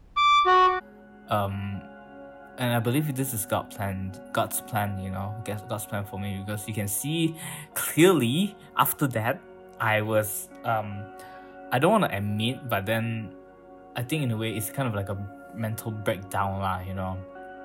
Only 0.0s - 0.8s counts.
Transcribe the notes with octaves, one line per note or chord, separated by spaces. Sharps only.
D6
F#4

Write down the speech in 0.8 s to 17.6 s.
Um, and I believe this is God's plan, God's plan, you know, God's plan for me because you can see clearly after that, I was, um, I don't want to admit, but then I think in a way it's kind of like a mental breakdown, lah, you know.